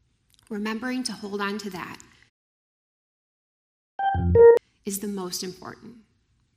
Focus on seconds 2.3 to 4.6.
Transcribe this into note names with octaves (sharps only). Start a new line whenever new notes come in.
G5
F2
A#4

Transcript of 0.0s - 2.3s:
Remembering to hold on to that